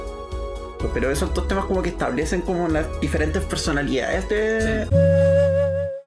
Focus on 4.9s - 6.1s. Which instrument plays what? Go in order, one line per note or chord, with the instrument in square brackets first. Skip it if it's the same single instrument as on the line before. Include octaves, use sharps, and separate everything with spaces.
[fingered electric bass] F#2 E3 [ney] C#5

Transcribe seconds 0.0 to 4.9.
Pero esos dos temas como que establecen como las diferentes personalidades de, Sí.